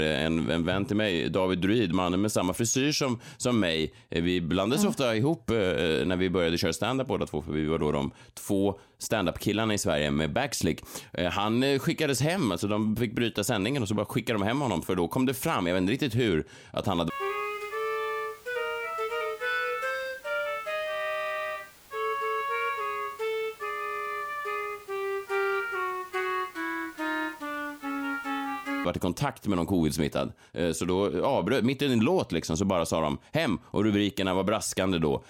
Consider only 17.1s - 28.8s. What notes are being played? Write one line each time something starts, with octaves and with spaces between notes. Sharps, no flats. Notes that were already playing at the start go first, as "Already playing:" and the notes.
Already playing: C#5
G4
G#4
G#4
A4 D5
B4
A#4 D#5
E5
A4
A#4 D#5
A4
A4 B4
C5
A#4 D5
A4
G#4 D#5
G4
A4 C#5
A4
A#4
A4
G#4
A4
G#4 D5
G#4
G4
G4 A#4
G4
F#4
F#4 G#4
E4 F#4
D#4 F4
D4
C#4 A4
A#4
C#4 A4
G4
C#4 G#4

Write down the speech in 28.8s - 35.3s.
varit i kontakt med någon covid-smittad. Eh, så då avbröt, mitt i en låt liksom, så bara sa de hem och rubrikerna var braskande då.